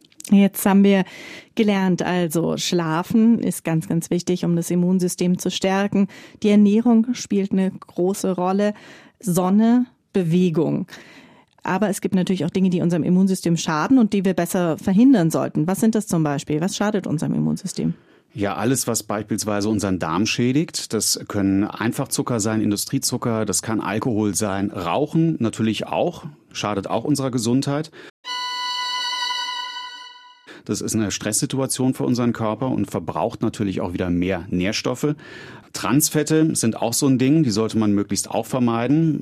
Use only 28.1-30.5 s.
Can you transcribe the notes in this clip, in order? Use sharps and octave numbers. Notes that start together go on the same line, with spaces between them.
B5 F#6